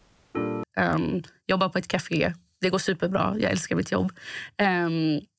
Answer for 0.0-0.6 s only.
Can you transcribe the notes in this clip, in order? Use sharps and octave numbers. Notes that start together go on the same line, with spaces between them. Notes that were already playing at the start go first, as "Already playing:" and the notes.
A#2 G3 D4 A4